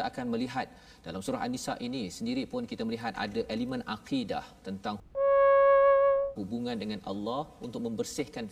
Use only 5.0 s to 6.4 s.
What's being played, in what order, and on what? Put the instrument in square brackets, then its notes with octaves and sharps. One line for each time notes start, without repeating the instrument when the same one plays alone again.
[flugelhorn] C#5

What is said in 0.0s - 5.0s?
akan melihat dalam surah An-Nisa ini sendiri pun kita melihat ada elemen akidah tentang